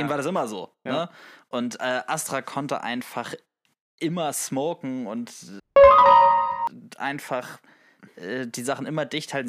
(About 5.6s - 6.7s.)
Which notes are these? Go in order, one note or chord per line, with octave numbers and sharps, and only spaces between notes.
C#5
C6
D#6
B5
A#5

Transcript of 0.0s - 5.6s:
dem war das immer so. Ja. Ne? Und äh, Astra konnte einfach immer smoken und